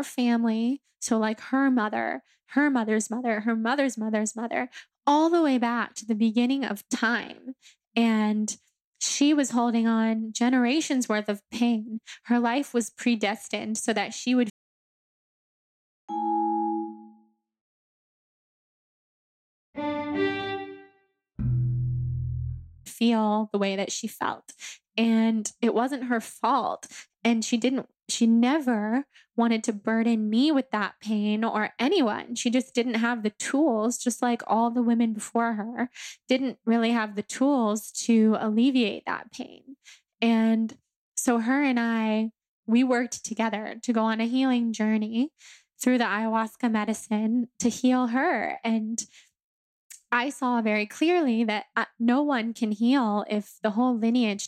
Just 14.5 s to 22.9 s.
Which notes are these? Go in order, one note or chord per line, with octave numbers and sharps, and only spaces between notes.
A3 E4 G#5
D4
G4
E1 A3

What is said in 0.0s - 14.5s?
family. So, like her mother, her mother's mother, her mother's mother's mother, all the way back to the beginning of time. And she was holding on generations worth of pain. Her life was predestined so that she would